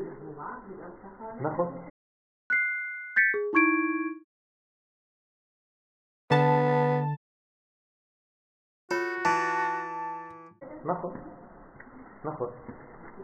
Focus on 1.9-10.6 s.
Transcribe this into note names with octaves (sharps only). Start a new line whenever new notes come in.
F#6 C7
G6 A6 B6 C#7
G#4
D#4 E4 C#6 G#6 D7
D3 B3 A5
F4 F#4 A4 C#5 C#6
E3 A5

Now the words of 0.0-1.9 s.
נכון,